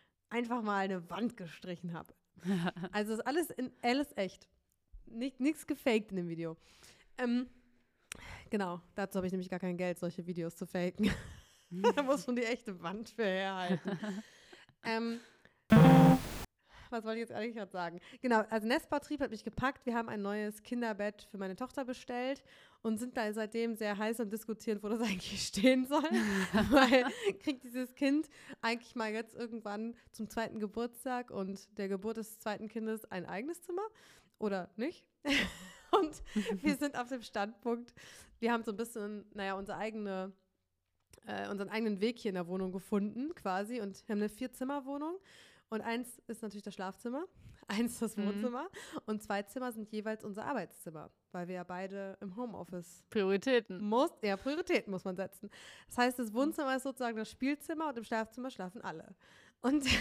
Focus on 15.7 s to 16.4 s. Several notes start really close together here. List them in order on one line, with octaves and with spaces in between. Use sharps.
A3 D#3 F3 C4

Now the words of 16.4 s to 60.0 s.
was wollte ich jetzt eigentlich gerade sagen? Genau, also Nestbautrieb hat mich gepackt. Wir haben ein neues Kinderbett für meine Tochter bestellt und sind da seitdem sehr heiß am Diskutieren, wo das eigentlich stehen soll. Weil kriegt dieses Kind eigentlich mal jetzt irgendwann zum zweiten Geburtstag und der Geburt des zweiten Kindes ein eigenes Zimmer oder nicht? und wir sind auf dem Standpunkt, wir haben so ein bisschen, naja, unsere eigene äh, unseren eigenen Weg hier in der Wohnung gefunden, quasi. Und wir haben eine Vierzimmerwohnung. Und eins ist natürlich das Schlafzimmer, eins das Mhm. Wohnzimmer und zwei Zimmer sind jeweils unser Arbeitszimmer, weil wir ja beide im Homeoffice Prioritäten. muss, ja, Prioritäten muss man setzen. Das heißt, das Wohnzimmer ist sozusagen das Spielzimmer und im Schlafzimmer schlafen alle. Und